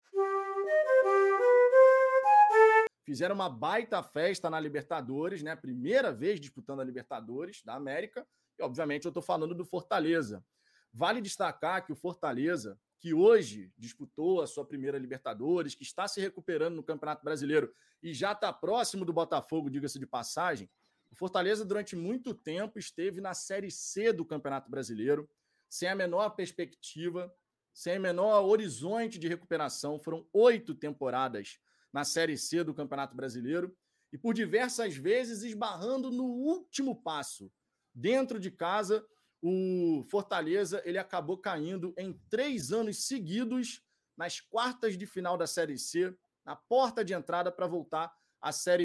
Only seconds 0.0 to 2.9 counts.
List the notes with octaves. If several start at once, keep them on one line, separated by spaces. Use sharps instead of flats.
G4
D#5
C5
G4
B4
C5
G#5
A4